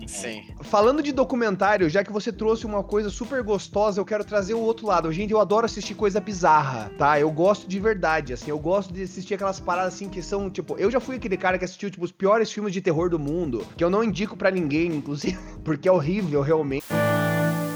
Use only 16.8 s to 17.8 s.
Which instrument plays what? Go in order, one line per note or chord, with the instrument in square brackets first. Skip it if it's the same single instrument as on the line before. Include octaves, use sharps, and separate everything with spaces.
[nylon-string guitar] A2 E3 [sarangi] D4